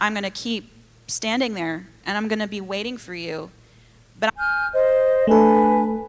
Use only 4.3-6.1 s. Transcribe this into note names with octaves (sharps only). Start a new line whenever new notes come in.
G#5 F6 G6
C5 D#5
A3 D4 A4 B4 G#5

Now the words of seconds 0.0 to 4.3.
I'm going to keep standing there and I'm going to be waiting for you. But